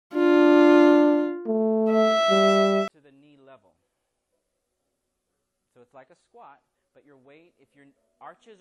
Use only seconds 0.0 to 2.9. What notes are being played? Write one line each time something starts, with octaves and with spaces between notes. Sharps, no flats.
D4 F4
A3
E5
G3